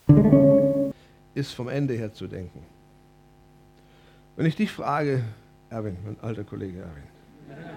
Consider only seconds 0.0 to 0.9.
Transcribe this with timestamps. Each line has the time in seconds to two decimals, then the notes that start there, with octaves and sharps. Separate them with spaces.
0.09 D3
0.17 G#3
0.25 A3
0.32 C#4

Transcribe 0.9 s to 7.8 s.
ist vom Ende her zu denken. Wenn ich dich frage, Erwin, mein alter Kollege Erwin,